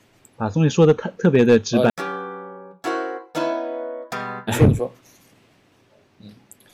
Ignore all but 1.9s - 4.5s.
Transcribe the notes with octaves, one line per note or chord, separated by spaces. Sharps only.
F#3 C#4 G4 B4
C#4 E4 F#4 A#4 C5
B3 C#4 D#4 E4 B4
B2 G3 G#3 B3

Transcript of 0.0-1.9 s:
把东西说的特特别的直白。